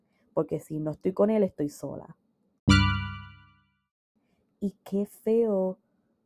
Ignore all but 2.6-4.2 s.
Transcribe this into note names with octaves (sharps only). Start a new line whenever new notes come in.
C#2 G2 B5 D6 F6 F#6